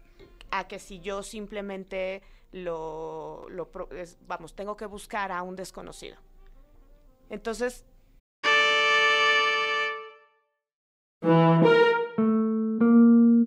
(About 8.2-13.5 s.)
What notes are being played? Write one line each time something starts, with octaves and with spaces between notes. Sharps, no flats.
A4 D5
E3
A#4
A3
A#3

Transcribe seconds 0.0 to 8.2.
a que si yo simplemente lo, lo pro- es- vamos, tengo que buscar a un desconocido. Entonces,